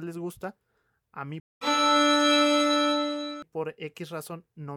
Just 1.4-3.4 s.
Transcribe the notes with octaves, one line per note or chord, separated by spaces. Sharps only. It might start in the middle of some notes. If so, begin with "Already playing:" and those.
D4 E6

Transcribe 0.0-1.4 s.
les gusta, a mí